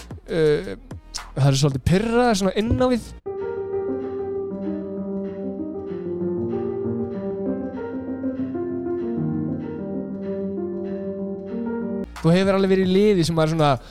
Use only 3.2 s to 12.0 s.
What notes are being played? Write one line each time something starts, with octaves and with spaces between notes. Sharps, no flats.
G4
A#4
G4
G4
C4
G4
G4
G4
G3
D#4
G3
G3
G3
G3
C4
D#4
G4
F3
F3
F3
A#2
G4
G4
A#2
G4
G3
G3
C4
C4
A#4
C4
C4
C4
C3
F4
C3
F4
A#3
D#3
D#3
C4
A#4
G3
C4
G3
G3
G3
F4
G3
G3
G3
G3
G3
A#3
A#4
G3